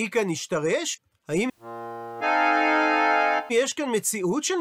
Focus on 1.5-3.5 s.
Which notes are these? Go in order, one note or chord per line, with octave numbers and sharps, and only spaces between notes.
A#2
C4 D#4 A4 F5 G#5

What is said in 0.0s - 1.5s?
איכא נשתרש? האם